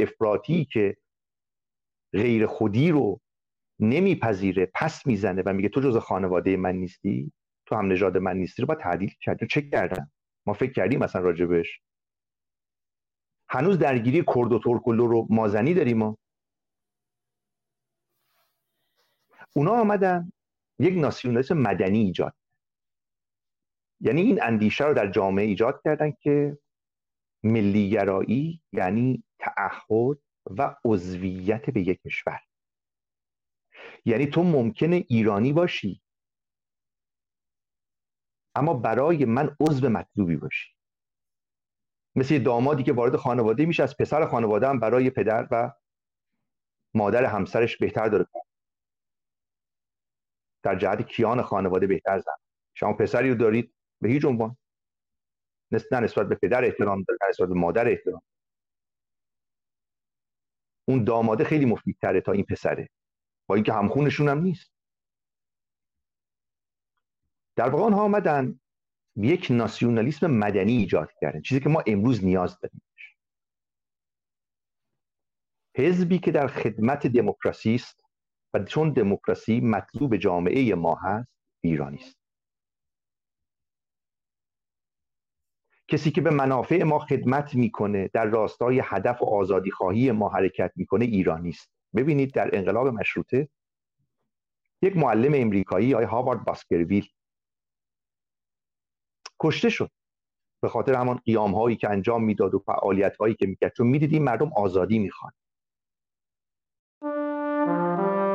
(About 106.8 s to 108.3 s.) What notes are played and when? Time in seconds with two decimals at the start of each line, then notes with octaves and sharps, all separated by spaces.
107.04 D4
107.66 F3
107.97 G3